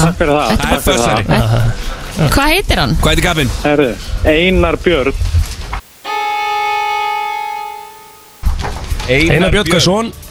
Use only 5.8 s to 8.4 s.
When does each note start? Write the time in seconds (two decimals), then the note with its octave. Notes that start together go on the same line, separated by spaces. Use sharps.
6.04 G#4 A4